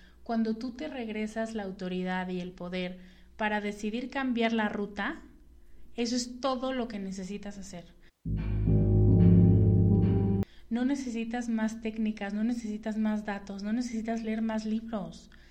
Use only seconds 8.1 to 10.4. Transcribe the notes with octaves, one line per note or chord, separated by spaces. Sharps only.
G#1
G#1
F2
F2
G3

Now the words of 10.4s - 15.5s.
No necesitas más técnicas, no necesitas más datos, no necesitas leer más libros.